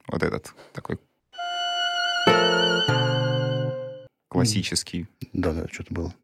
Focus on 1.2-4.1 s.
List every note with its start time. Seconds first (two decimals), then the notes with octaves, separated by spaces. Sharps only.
1.39 F5 F#6
2.27 F3 A3 A4 A#4 C#5
2.88 B2 D3 C5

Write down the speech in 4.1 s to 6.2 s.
классический. Да, да, что-то было.